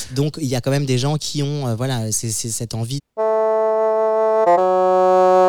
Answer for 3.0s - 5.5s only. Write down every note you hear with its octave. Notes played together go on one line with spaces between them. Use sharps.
A3
F3
F#3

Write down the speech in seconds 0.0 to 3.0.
Donc il y a quand même des gens qui ont euh, voilà c'est cette envie